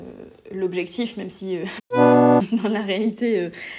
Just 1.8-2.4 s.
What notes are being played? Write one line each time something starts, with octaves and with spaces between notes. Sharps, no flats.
B2 B3 D4 B4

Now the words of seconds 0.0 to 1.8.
l'objectif, même si